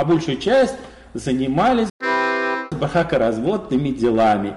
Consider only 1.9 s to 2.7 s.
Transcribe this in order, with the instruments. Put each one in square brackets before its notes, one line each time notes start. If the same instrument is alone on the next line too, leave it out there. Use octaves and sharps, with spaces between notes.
[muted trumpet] C4 [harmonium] E4 G4 B4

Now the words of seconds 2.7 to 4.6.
бракоразводными делами.